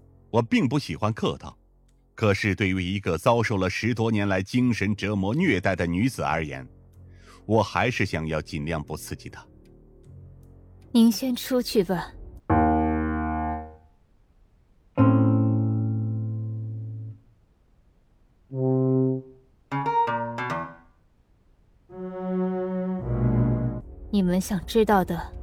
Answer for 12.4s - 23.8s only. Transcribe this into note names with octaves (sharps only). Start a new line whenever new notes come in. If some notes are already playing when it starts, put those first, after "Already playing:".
D#2
A2 C4 C#4
C3
C#3
A#4
A#2
B2
E2
F#3
A#1 B2 G#3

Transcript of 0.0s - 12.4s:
我并不喜欢客套。可是，对于一个遭受了十多年来精神折磨虐待的女子而言，我还是想要尽量不刺激她。您先出去吧，